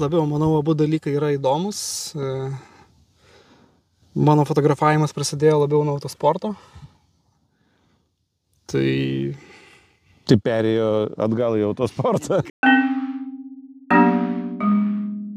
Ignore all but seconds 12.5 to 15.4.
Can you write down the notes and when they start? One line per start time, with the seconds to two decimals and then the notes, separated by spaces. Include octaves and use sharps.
12.63 C4 C#4
13.90 F#3 A#3 B3 D4 G4
14.61 G#3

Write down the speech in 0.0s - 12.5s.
labiau, manau, abu dalykai yra įdomus. E, Mano fotografavimas prasidėjo labiau nuo autosporto. Tai Tai perėjo atgal į autosportą.